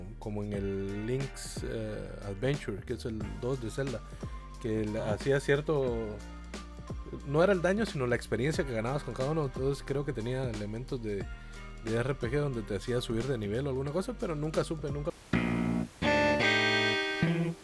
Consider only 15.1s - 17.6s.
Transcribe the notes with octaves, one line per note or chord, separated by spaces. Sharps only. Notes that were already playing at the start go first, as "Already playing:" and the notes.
A#1 B2
D2 G#2 D4
A2 D#4 G4
E3 F3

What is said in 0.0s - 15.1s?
como en el Link's uh, Adventure, que es el 2 de Zelda, que hacía cierto... No era el daño, sino la experiencia que ganabas con cada uno. Entonces creo que tenía elementos de, de RPG donde te hacía subir de nivel o alguna cosa, pero nunca supe, nunca